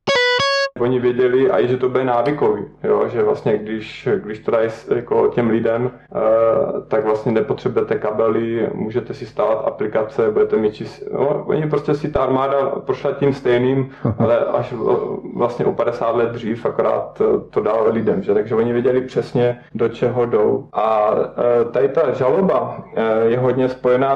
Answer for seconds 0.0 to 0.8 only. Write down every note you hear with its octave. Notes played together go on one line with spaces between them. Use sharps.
C#5
B4
C#5